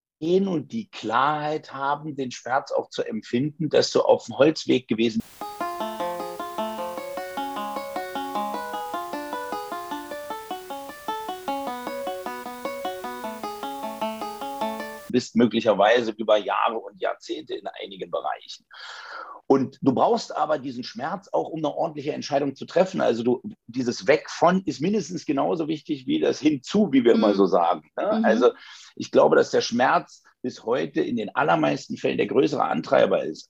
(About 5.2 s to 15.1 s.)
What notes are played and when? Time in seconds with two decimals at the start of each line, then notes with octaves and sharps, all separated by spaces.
5.41 G#4
5.60 F4
5.80 A3
6.00 F3
6.20 G#4
6.39 F4
6.58 A3
6.78 F3
6.97 C#5
7.17 F#4
7.37 C#4
7.56 G#3
7.76 C#5
7.96 F#4
8.15 C#4
8.35 G#3
8.54 B4
8.73 G#4
8.94 F4
9.13 D4
9.33 B4
9.52 G#4
9.72 F4
9.91 D4
10.11 D5
10.30 A4
10.51 F#4
10.70 C#4
10.89 D5
11.08 A4
11.28 F#4
11.48 C#4
11.67 B3
11.87 C#5
12.07 F#4
12.26 B3
12.46 B3
12.65 C#5
12.85 F#4
13.04 B3
13.24 A3
13.43 G#4
13.63 C#4
13.83 A3
14.01 A3
14.21 G#4
14.41 C#4
14.61 A3
14.80 D5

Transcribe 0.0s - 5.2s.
und die Klarheit haben, den Schmerz auch zu empfinden, dass du auf dem Holzweg gewesen